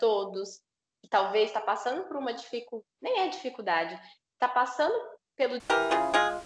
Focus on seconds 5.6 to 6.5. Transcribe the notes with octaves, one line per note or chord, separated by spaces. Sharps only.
E3 G4 A#4
C#3 F4 G#4
G#3 F4 G#4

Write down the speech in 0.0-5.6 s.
todos, que talvez está passando por uma dificuldade, nem é dificuldade, está passando pelo